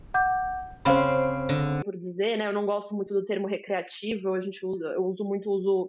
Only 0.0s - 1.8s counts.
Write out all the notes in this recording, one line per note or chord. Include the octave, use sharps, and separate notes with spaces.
F#5 D6 G6
C#3 C4 C5 F5 B5
D3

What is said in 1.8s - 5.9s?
por dizer, né? Eu não gosto muito do termo recreativo, a gente usa, eu uso muito o uso